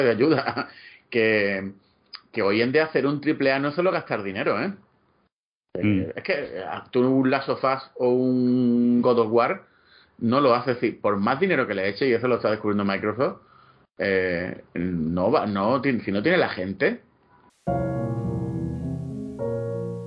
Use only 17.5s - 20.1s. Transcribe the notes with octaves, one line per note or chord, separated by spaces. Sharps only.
C2 C#5 F5
A#2
C2
E2
C3
G#3
A#2 A#4 C#5
F3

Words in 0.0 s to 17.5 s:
De ayuda. que, que hoy en día hacer un triple A no es solo gastar dinero, ¿eh? Eh, Mm. Es que eh, tú un Last of Us o un God of War no lo haces, si- por más dinero que le eche, y eso lo está descubriendo Microsoft, eh, no va, no, si no tiene la gente,